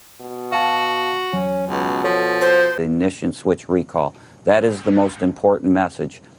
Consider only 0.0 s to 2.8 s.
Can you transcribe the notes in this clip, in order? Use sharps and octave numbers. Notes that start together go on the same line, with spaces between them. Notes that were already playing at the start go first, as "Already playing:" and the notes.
B2
F#4 F5 A5
E2 F#3 C#4
C#2 B2
F3 A4 C#5
C5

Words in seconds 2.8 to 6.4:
the ignition switch recall. That is the most important message.